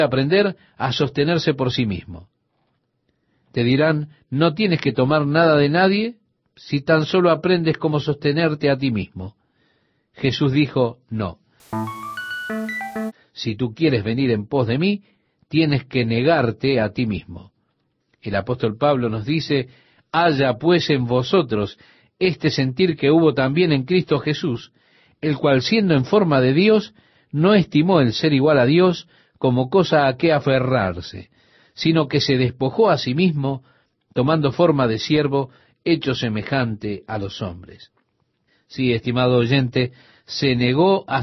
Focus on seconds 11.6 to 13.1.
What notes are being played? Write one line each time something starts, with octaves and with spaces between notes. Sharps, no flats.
A2
C#6
D6
F#6
F#6
A3
B6
G5
A3